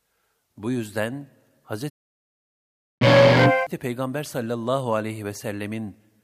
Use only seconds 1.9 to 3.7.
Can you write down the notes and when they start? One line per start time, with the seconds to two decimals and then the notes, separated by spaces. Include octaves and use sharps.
3.03 B2 D4 C#5
3.36 C5 F5 G5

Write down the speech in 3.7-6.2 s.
Peygamber sallallahu aleyhi ve sellemin